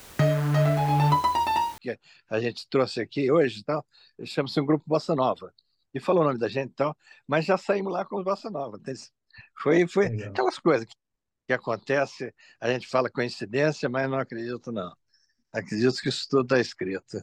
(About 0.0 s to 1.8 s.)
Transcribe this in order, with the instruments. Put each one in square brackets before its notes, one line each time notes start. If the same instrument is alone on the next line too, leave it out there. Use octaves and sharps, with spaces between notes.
[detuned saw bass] D3 [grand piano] D#5
[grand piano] D#5
E5
G#5
G#5
A5
B5
B5
A#5
A5
A#5